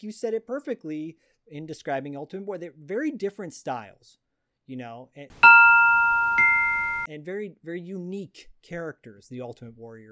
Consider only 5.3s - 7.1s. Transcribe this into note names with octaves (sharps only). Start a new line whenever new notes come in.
A#5 F6 E7
C7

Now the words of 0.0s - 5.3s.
you said it perfectly in describing Ultimate Warrior. They're very different styles, you know, and,